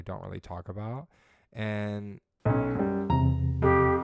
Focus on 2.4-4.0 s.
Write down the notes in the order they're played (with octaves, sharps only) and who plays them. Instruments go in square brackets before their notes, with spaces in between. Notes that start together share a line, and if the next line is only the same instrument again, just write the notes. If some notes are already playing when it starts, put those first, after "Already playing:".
[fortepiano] B1 C#4
F#2 G3
[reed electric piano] E2 C3 [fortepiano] A#5
[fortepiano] F2 [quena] G4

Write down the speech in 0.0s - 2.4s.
don't really talk about. And